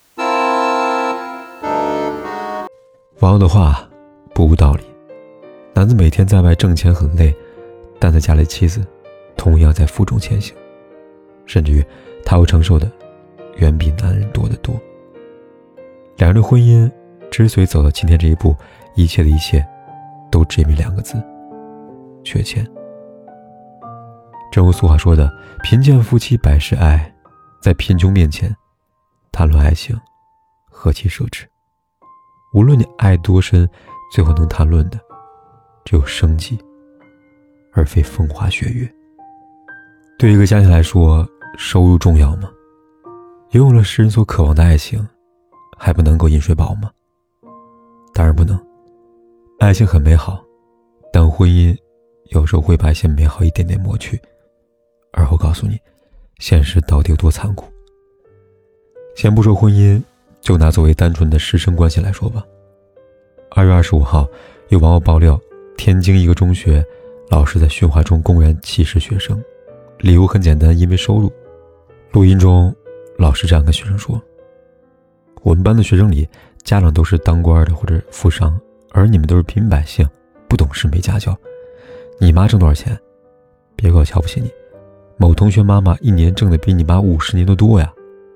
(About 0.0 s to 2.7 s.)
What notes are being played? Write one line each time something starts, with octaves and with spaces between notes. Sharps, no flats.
C4 E4 F4 A#4 A5 E6
D2 G2 D4 D#4 A4
G#3 D#4 F#4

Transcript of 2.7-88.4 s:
网友的话不无道理，男子每天在外挣钱很累。”但在家里，妻子同样在负重前行，甚至于他要承受的远比男人多得多。两人的婚姻之所以走到今天这一步，一切的一切都只因为两个字：缺钱。正如俗话说的：“贫贱夫妻百事哀，在贫穷面前，谈论爱情，何其奢侈。”无论你爱多深，最后能谈论的只有生计。而非风花雪月。对一个家庭来说，收入重要吗？拥有了世人所渴望的爱情，还不能够饮水饱吗？当然不能。爱情很美好，但婚姻有时候会把一些美好一点点抹去，而后告诉你，现实到底有多残酷。先不说婚姻，就拿作为单纯的师生关系来说吧。二月二十五号，有网友爆料，天津一个中学。老师在训话中公然歧视学生，理由很简单，因为收入。录音中，老师这样跟学生说：“我们班的学生里，家长都是当官的或者富商，而你们都是平民百姓，不懂事，没家教。你妈挣多少钱？别怪我瞧不起你。某同学妈妈一年挣的比你妈五十年都多呀。